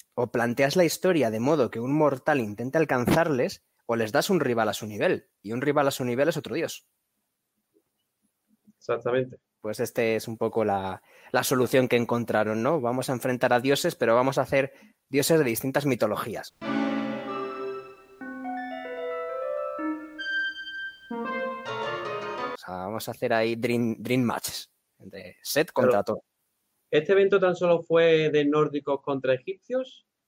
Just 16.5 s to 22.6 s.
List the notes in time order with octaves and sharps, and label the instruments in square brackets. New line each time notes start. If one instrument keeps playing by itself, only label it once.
[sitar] C3 D4 E4 [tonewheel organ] A3 [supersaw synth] C#4 D5
[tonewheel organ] G4 [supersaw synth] E6
[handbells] C4
F#5
A6
E5
B4
E5
E6
C5
D5
E6
D#4
[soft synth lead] G6
A#3
C5
[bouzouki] A3 C#5 F5 A#5
D#3 D4 F4 C#5
G#3 D#4
F3 D#4 F4
B3 C#4 F5